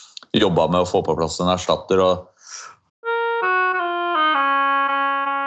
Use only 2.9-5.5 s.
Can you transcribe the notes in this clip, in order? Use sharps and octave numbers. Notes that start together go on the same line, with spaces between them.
A#4
F#4
F#4
F4
D#4
C#4
C#4
C#4